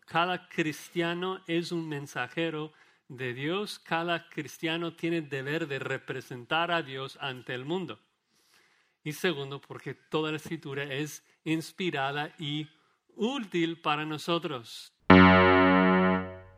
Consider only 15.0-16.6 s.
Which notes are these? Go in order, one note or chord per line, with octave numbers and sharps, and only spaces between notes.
F#2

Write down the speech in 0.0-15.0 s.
Cada cristiano es un mensajero de Dios. Cada cristiano tiene el deber de representar a Dios ante el mundo. Y segundo, porque toda la escritura es inspirada y útil para nosotros.